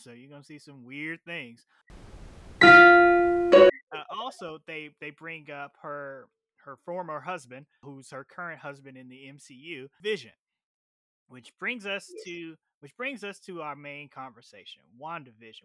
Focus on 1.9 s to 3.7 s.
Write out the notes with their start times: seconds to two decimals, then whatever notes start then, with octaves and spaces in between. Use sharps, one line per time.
2.61 F4 B6
3.52 F#4 B4 C#5